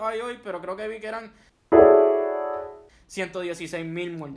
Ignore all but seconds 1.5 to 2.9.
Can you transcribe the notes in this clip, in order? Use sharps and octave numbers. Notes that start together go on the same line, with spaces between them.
E4 F#4 G#4 A4 C#5 D5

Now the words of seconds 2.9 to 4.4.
116 mil muertos.